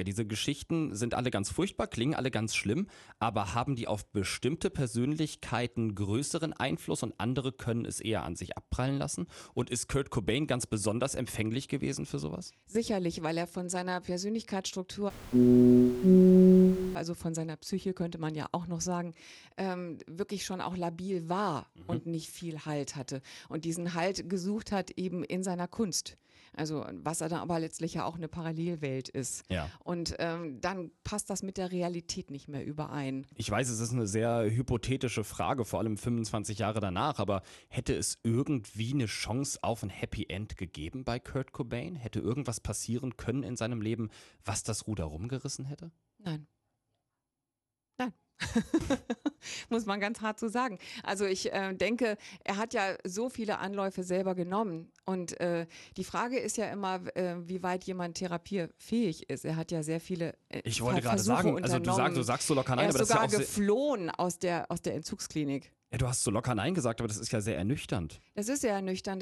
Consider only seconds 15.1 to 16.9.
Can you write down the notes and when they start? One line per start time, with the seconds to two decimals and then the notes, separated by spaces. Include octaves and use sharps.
15.34 B2
16.04 F#3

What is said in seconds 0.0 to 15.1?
diese Geschichten sind alle ganz furchtbar, klingen alle ganz schlimm, aber haben die auf bestimmte Persönlichkeiten größeren Einfluss und andere können es eher an sich abprallen lassen? Und ist Kurt Cobain ganz besonders empfänglich gewesen für sowas? Sicherlich, weil er von seiner Persönlichkeitsstruktur,